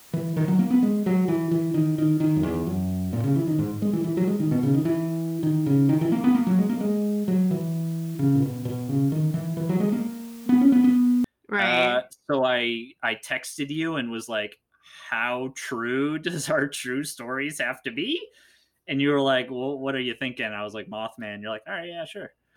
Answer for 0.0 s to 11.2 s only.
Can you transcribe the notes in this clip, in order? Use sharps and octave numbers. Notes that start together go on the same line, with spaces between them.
E3
D#3
F#3
A#3
B3
G#3
F#3
E3
E3
D#3
D#3
D#3
F#2
E2
F#2
A#2
C#3
E3
D#3
G#2
G#3
E3
E3
F#3
G#3
D#3
B2
C#3
D#3
E3
D#3
C#3
D#3
E3
A#3
B3
A#3
F#3
G#3
A#3
G#3
F#3
E3
C#3
A#2
B2
B2
C#3
D#3
E3
E3
F#3
G#3
A#3
B3
C#4
B3
B3